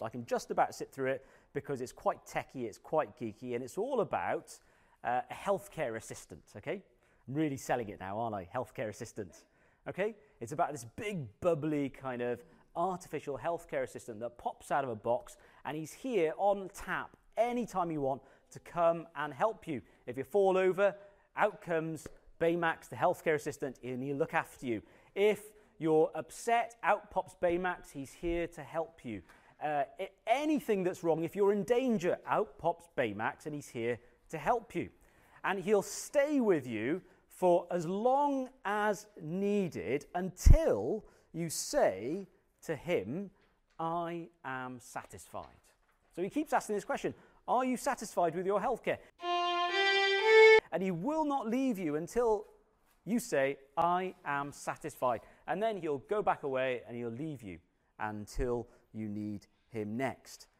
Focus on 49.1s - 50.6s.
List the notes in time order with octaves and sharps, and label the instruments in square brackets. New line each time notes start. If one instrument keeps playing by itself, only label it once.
[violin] F4
G4
A4